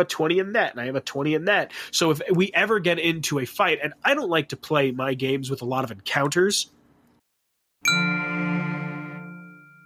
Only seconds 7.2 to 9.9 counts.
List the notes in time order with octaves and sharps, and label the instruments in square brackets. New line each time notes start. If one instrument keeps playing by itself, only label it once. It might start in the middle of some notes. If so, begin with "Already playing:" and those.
[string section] D3 F3 [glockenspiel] F6 D7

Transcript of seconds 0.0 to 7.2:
a twenty in that, and I have a twenty in that. So if we ever get into a fight, and I don't like to play my games with a lot of encounters,